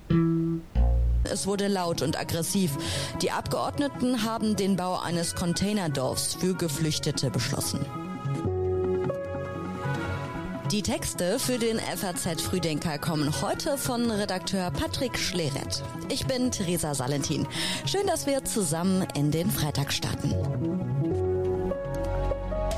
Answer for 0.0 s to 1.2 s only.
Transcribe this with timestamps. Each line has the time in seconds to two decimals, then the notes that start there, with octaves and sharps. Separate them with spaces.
0.10 E3
0.75 A#1